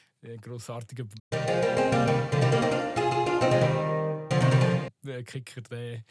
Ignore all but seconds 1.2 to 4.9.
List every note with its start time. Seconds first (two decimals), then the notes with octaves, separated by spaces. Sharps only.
1.32 D#3 G3
1.48 F3 G#3
1.62 G3 A#3
1.77 G#3 C4
1.92 G3 A#3
2.07 D#3 G3
2.32 D3 F3
2.41 D#3 G3
2.52 G3 A#3
2.62 C4 D#4
2.72 D4 F4
2.96 F4 G#4
3.11 F4 G#4
3.26 D4 F4
3.41 C4 D#4
3.51 F3 G#3
3.61 D#3 G3
4.31 D3 F3
4.41 C3 D#3
4.51 D#3 G3
4.61 D3 F3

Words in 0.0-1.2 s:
ein grossartiger